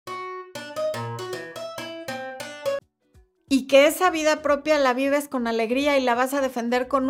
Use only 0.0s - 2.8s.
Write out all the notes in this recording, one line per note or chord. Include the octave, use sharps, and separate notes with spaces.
F#4
D4
D#5
A#2
F#4
E3
E5
E4
C4
D4
C#5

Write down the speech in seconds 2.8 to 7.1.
y que esa vida propia la vives con alegría y la vas a defender con